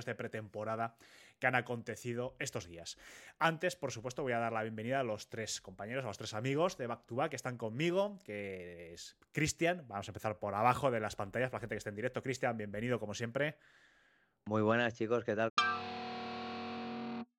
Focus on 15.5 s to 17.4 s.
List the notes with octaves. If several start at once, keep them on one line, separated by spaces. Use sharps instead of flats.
A#3 F#4 D6 E6 G6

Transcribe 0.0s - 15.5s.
de pretemporada que han acontecido estos días. Antes, por supuesto, voy a dar la bienvenida a los tres compañeros, a los tres amigos de Back to Back que están conmigo, que es Cristian. Vamos a empezar por abajo de las pantallas para la gente que esté en directo. Cristian, bienvenido como siempre. Muy buenas chicos, ¿qué tal?